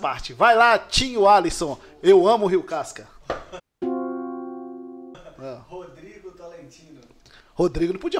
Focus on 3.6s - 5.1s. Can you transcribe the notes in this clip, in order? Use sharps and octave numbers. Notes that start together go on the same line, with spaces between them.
C4 F4 F#4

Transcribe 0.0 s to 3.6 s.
parte. Vai lá, Tinho Alisson. Eu amo o Rio Casca.